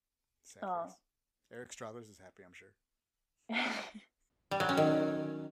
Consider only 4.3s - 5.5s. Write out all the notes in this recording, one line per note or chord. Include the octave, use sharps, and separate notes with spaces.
G3
F#3
C#4
D#3